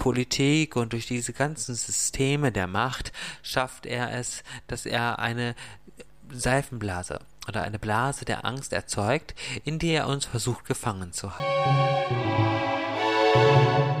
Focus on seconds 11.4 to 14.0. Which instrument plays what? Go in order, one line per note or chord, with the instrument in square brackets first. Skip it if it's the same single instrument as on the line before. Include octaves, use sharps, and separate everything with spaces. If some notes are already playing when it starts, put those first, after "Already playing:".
Already playing: [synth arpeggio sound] D3 [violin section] F#4 C#5 G5
[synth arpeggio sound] C#3
D3
[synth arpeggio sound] B2 [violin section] C#4 E4 G4
[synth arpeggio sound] A2
A2
[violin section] E4 A4 C#5 F#5 A5
[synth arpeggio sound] B2
C#3
B2
C#3
D3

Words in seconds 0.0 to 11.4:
Politik und durch diese ganzen Systeme der Macht schafft er es, dass er eine Seifenblase oder eine Blase der Angst erzeugt, in die er uns versucht gefangen zu